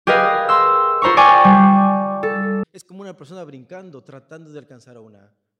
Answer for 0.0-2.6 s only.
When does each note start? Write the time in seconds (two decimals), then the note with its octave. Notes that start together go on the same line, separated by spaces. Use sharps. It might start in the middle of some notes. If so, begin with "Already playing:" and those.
0.07 G4 G#4 A#4 B4 D#5 F5
0.49 C6 E6
1.02 F4 C5 A#5 B5 C#6
1.17 D5 G5 G#5 C#6 D6
1.44 G3
2.23 A4